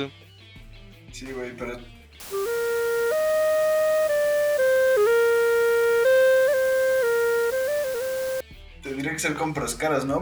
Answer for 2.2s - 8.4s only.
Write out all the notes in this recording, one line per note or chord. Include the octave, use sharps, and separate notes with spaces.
G4
A#4
D#5
D5
C5
G#4
A#4
C5
D5
C5
A#4
C5
D5
C5
A#4
C5